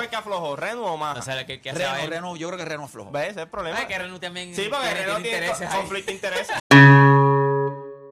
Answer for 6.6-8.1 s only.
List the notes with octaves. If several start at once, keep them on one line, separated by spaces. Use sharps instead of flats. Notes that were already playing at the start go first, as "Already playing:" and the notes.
C#3